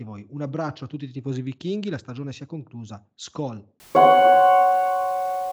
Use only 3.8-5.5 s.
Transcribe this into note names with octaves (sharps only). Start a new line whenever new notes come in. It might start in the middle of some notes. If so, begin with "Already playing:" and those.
C#5 F#5 C6